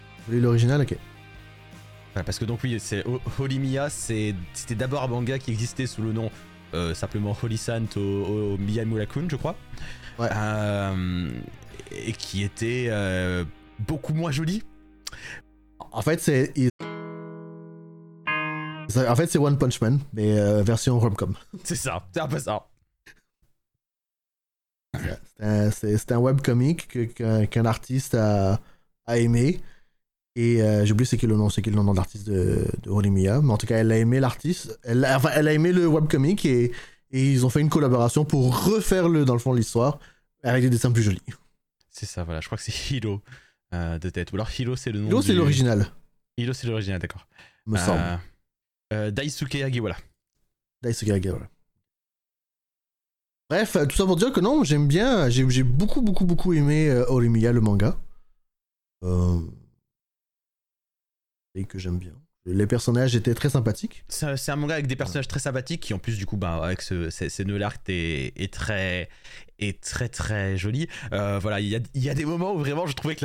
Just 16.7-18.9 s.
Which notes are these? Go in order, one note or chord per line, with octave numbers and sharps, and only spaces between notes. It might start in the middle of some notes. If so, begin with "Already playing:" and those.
E3 G#3
D#3 D#4 C6 G#6 C7